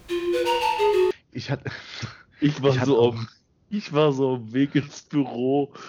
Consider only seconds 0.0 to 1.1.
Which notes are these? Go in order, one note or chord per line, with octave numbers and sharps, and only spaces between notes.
F4
B4
A#5
A5
G#4
F#4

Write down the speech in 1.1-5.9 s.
ich hatte, Ich war Ich hatte so auf, ich war so am Weg ins Büro